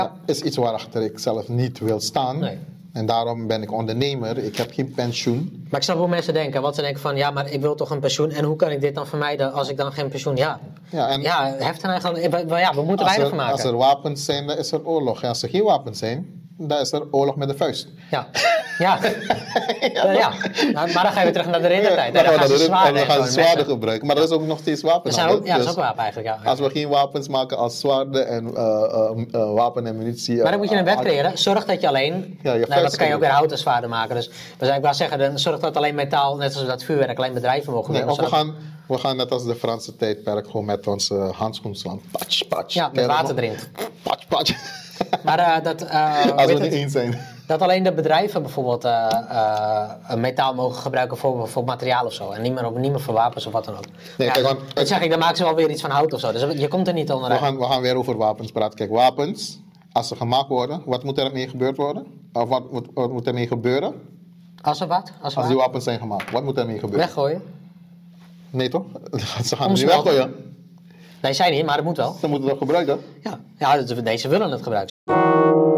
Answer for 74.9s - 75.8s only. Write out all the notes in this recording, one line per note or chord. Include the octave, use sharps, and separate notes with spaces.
D#3 E3 F#3 F#4 C5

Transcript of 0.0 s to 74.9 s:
Dat is iets waarachter ik zelf niet wil staan. Nee. En daarom ben ik ondernemer. Ik heb geen pensioen. Maar ik snap hoe mensen denken. Want ze denken van, ja, maar ik wil toch een pensioen. En hoe kan ik dit dan vermijden als ik dan geen pensioen... Ja, Ja, en ja heft en eigen... we- Ja, we moeten weinig van maken. als er wapens zijn, dan is er oorlog. En als er geen wapens zijn, dan is er oorlog met de vuist. Ja. Ja. ja. ja. Maar, maar dan ga je weer terug naar de riddertijd. dan gaan ze we zwaarden en gaan ze en zwaarden gebruiken. Maar dat is ook nog steeds Dat wapenhandel. zijn ook, ja, dat is Dus ook wapen eigenlijk, ja. Als we geen wapens maken als zwaarden en eh, eh, eh, wapen en munitie. Maar dan moet je een wet creëren. Zorg dat je alleen... Ja, je nou, dat kan je ook weer houten zwaarden maken. Dus we zijn, ik wou zeggen, dan zorg dat alleen metaal, net zoals dat vuurwerk, alleen bedrijven mogen Nee, doen. we gaan, we gaan net als de Franse tijdperk gewoon met onze handschoen slaan. Patsch, patsch. Ja, met water erin. Patsch, patsch. Maar eh, dat... eh, Als we het eens zijn. Dat alleen de bedrijven bijvoorbeeld eh, metaal mogen gebruiken voor, voor materiaal of zo. En niet meer, op- niet meer voor wapens of wat dan ook. Nee, ja, kijk, want- dat zeg ik, dan maken ze wel weer iets van hout of zo. Dus je komt er niet We onderuit. gaan, we gaan weer over wapens praten. Kijk, wapens, als ze gemaakt worden, wat moet er mee gebeurd worden? Of wat, moet- wat moet er mee gebeuren Als er wat? Als er als die wapens zijn gemaakt? Wat moet er mee gebeuren? Weggooien? Nee toch? Ze gaan niet weggooien. Nee, zij niet, maar dat moet wel. Ze moeten het gebruiken. Ja, ja dat- nee, ze willen het gebruiken.